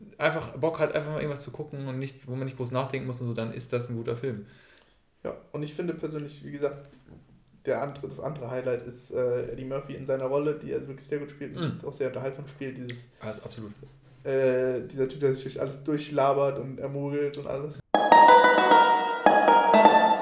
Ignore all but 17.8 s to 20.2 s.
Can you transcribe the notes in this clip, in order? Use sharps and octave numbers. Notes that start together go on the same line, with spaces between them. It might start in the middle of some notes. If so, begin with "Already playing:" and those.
G#5
A#5
B4
B4
F#4
A#4
G#5
A#4
A3
A5